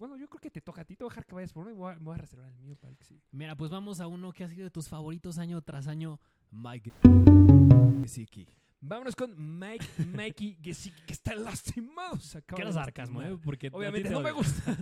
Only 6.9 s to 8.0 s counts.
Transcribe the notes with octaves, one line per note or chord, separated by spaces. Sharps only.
F#2 B3
F#2 D4
C#3 C#4
B2